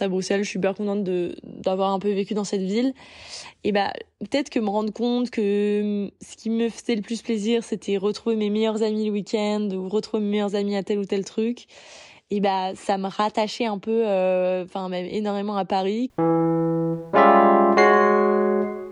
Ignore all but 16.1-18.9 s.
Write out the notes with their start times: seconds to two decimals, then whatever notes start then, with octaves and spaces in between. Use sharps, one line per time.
16.18 E3
17.13 G3 G#3 C#4 F4 G4 E5
17.77 G#3 F#4 C#5 C7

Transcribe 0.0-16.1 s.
à Bruxelles, je suis bien contente de d'avoir un peu vécu dans cette ville. Et bah peut-être que me rendre compte que ce qui me faisait le plus plaisir, c'était retrouver mes meilleurs amis le week-end ou retrouver mes meilleurs amis à tel ou tel truc. Et bah ça me rattachait un peu, euh, enfin même énormément à Paris,